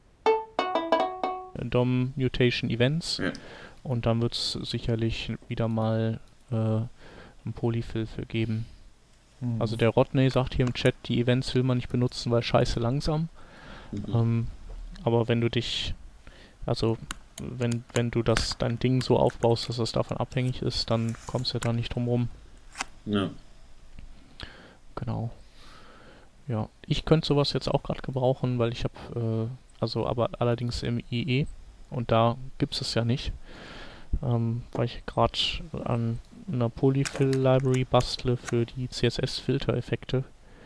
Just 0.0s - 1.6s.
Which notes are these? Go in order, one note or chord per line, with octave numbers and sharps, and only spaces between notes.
A4
F#4
E4
E4
F#4
F#4